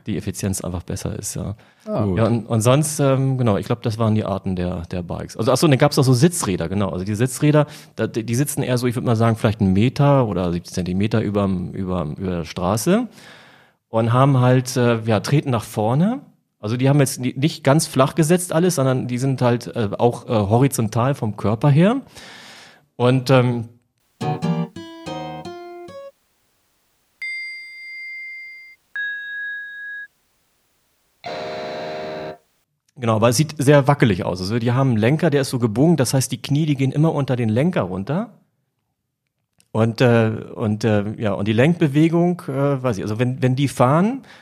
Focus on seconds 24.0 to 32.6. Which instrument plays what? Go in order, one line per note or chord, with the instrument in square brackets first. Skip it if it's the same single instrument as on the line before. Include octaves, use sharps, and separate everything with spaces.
[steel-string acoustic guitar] D#2 B2 D3 D#3
E3 F3 A#3 G4 D5
E4
D#2 D#4 C5 F#5
F4
C#5
[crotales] C7
G#6
[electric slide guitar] G4 A#4 C5 D#5 F5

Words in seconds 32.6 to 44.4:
genau, aber es sieht sehr wackelig aus. Also die haben einen Lenker, der ist so gebogen, das heißt, die Knie, die gehen immer unter den Lenker runter. Und, äh, und äh, ja, und die Lenkbewegung, äh, weiß ich, also wenn, wenn die fahren,